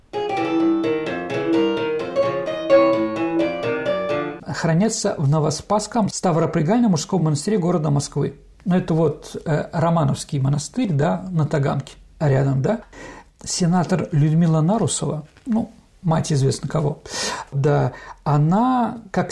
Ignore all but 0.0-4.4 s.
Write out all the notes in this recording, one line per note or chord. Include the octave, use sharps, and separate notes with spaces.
F2 G#4
G4
C#3 E3
A4
G2
D#3
F2
C#3 E3
G2 A#4
D#3
F2 C5
C#5
C#3 F3
E2 D#5
C3 E3 C#5
A2
E3
F2 D5
C3 D#3
F#2 D5
D3 F3